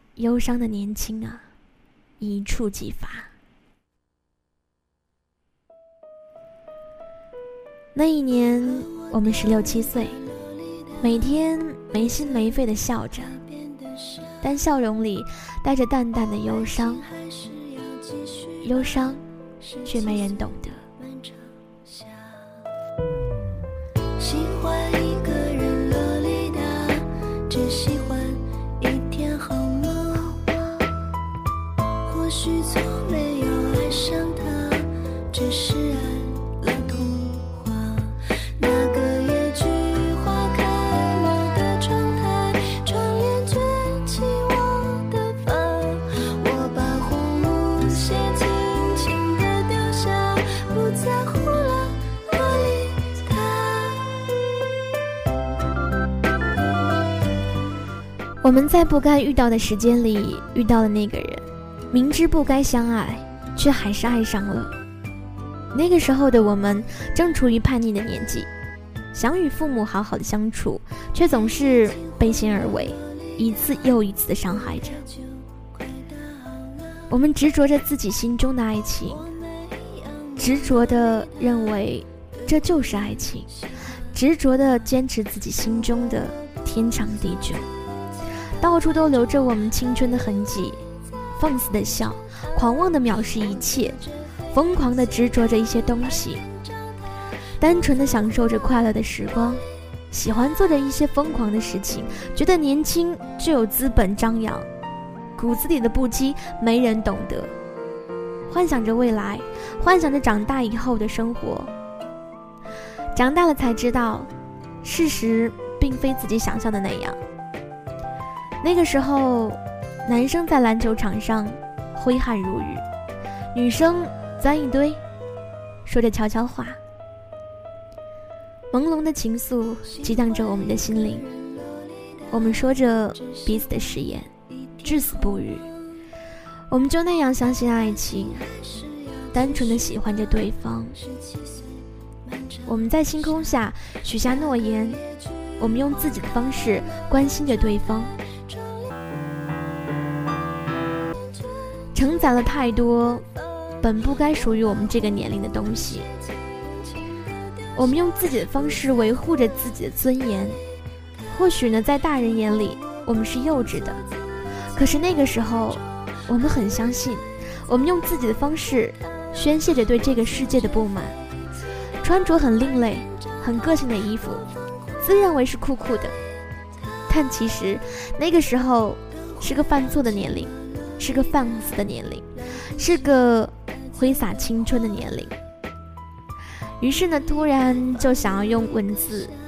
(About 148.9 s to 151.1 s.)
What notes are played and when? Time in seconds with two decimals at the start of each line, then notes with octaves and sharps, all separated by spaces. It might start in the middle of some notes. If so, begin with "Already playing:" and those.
Already playing: E2 E6
149.11 D3
149.49 E2
149.88 D3
150.27 E2 D6
150.67 C3 E3